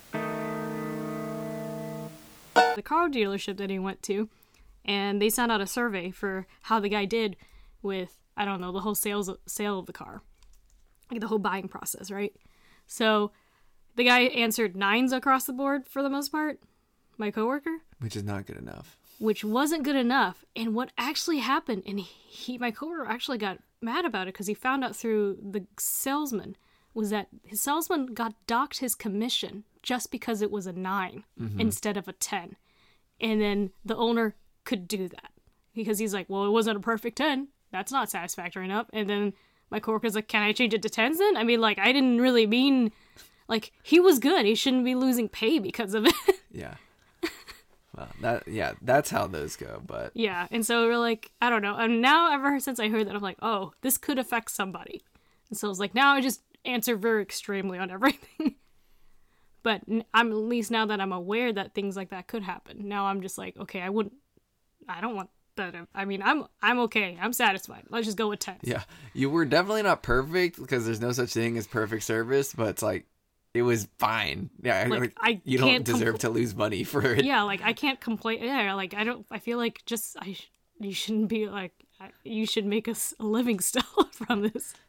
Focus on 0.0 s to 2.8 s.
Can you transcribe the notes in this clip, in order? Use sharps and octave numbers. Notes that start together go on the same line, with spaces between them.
D#3 A3 D#4
A#4 F#5 A5